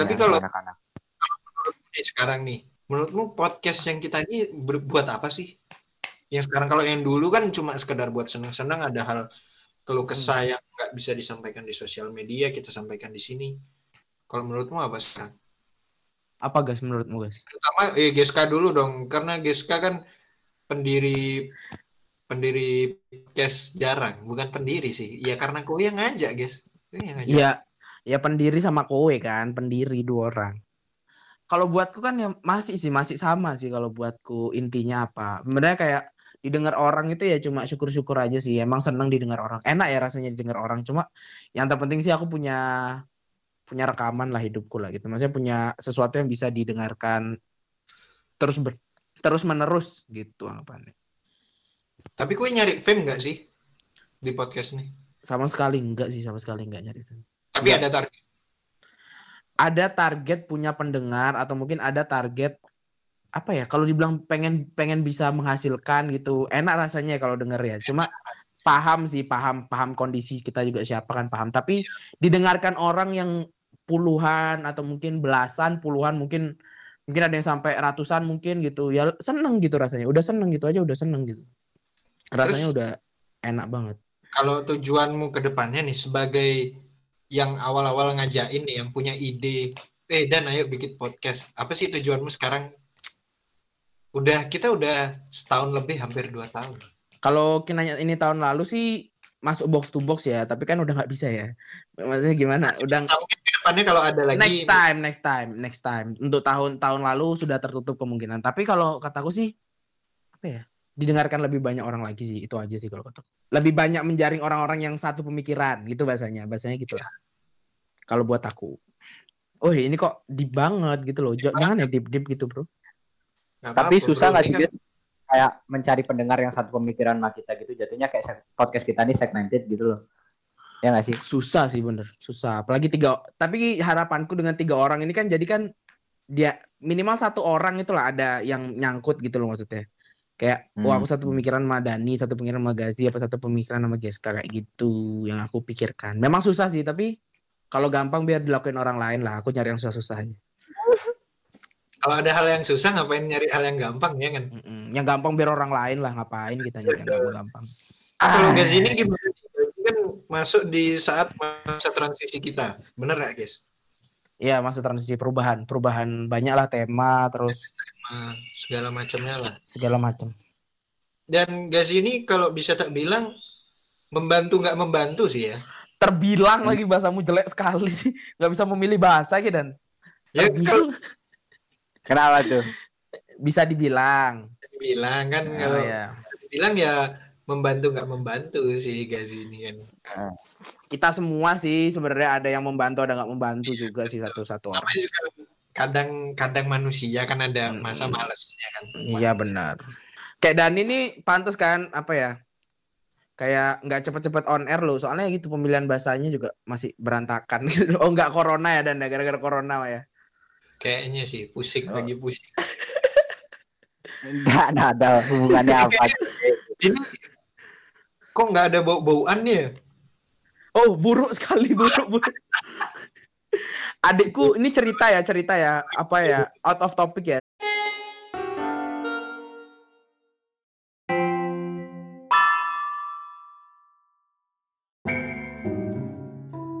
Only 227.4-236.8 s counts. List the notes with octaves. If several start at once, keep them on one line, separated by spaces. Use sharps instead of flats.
G#4
F#4 G4
A3 B3 D4 F5
A#4
F3 C4 B6
B5 C6 D6 E6 A6
D2 B3 E5 G6 C7 C#7
A2 F#3 G3 D#4
C#3
E4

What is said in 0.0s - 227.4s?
Tapi kalau- anak-anak. Sekarang nih, menurutmu podcast yang kita ini berbuat apa sih? Yang sekarang kalau yang dulu kan cuma sekedar buat senang-senang ada hal keluh kesah yang nggak bisa disampaikan di sosial media kita sampaikan di sini. Kalau menurutmu apa sekarang? Apa guys menurutmu guys? Pertama, eh Geska dulu dong, karena Geska kan pendiri pendiri podcast jarang, bukan pendiri sih. Ya karena kau yang ngajak, guys. Iya, ya pendiri sama kowe kan, pendiri dua orang. Kalau buatku kan ya masih sih, masih sama sih kalau buatku intinya apa. Sebenarnya kayak didengar orang itu ya cuma syukur-syukur aja sih. Emang seneng didengar orang. Enak ya rasanya didengar orang. Cuma yang terpenting sih aku punya punya rekaman lah hidupku lah gitu. Maksudnya punya sesuatu yang bisa didengarkan terus ber, terus menerus gitu anggapannya. Tapi kau nyari fame nggak sih di podcast nih? Sama sekali enggak sih, sama sekali enggak nyari itu. Tapi Nggak. ada target. Ada target punya pendengar atau mungkin ada target apa ya kalau dibilang pengen pengen bisa menghasilkan gitu enak rasanya kalau denger ya. Cuma paham sih paham paham kondisi kita juga siapa kan paham. Tapi didengarkan orang yang puluhan atau mungkin belasan puluhan mungkin mungkin ada yang sampai ratusan mungkin gitu ya seneng gitu rasanya. Udah seneng gitu aja udah seneng gitu. Rasanya Terus- udah enak banget. Kalau tujuanmu ke depannya nih sebagai yang awal-awal ngajain nih yang punya ide, eh dan ayo bikin podcast. Apa sih tujuanmu sekarang? Udah kita udah setahun lebih hampir dua tahun. Kalau kinanya ini tahun lalu sih masuk box to box ya, tapi kan udah nggak bisa ya. Maksudnya gimana? Udah depannya kalau ada lagi next time, next time, next time. Untuk tahun-tahun lalu sudah tertutup kemungkinan. Tapi kalau kataku sih apa ya? Didengarkan lebih banyak orang lagi sih, itu aja sih kalau kataku. Lebih banyak menjaring orang-orang yang satu pemikiran, gitu bahasanya. Bahasanya gitu lah. Kalau buat aku. Oh ini kok deep banget gitu loh. Jangan ya deep-deep gitu bro. Nggak Tapi apa-apa, susah nggak sih kan-? Kayak mencari pendengar yang satu pemikiran sama kita gitu. Jatuhnya kayak podcast kita ini segmented gitu loh. Ya nggak sih? Susah sih bener, susah. Apalagi tiga. Tapi harapanku dengan tiga orang ini kan jadi kan dia minimal satu orang itulah ada yang nyangkut gitu loh maksudnya. Kayak, Hmm. wah aku satu pemikiran sama Dani, satu pemikiran sama Gazi, apa satu pemikiran sama Geska kayak gitu yang aku pikirkan. Memang susah sih, tapi kalau gampang biar dilakuin orang lain lah. Aku nyari yang susah-susah aja. Kalau ada hal yang susah ngapain nyari hal yang gampang ya kan? Mm-mm. Yang gampang biar orang lain lah ngapain kita nyari yang gampang-gampang. Kalau Gazi ini gimana? Kan masuk di saat masa transisi kita, bener ya guys? Iya, masa transisi perubahan, perubahan banyak lah tema terus Nah, segala macamnya lah. segala macam. Dan Gazi ini kalau bisa tak bilang membantu nggak membantu sih ya. Terbilang lagi bahasamu jelek sekali sih. nggak bisa memilih bahasa gitu dan Ya kalau Kenapa tuh? bisa dibilang. bilang kan Oh, kalau ya. bilang ya membantu nggak membantu sih Gazi ini kan. Kita semua sih sebenarnya ada yang membantu ada nggak membantu juga sih satu-satu orang. Namanya juga kadang-kadang manusia kan ada Hmm. masa malesnya kan. Iya benar. Kayak Dani ini pantas kan apa ya? Kayak nggak cepet-cepet on air loh. Soalnya gitu pemilihan bahasanya juga masih berantakan gitu. Oh nggak corona ya dan gara-gara corona ya. Kayaknya sih pusing Oh. lagi pusing. Nggak ada, ada hubungannya apa? Ini kok nggak ada bau-bauannya? Oh buruk sekali buruk buruk. Adikku ini cerita ya cerita ya. Apa ya? Out of topic ya.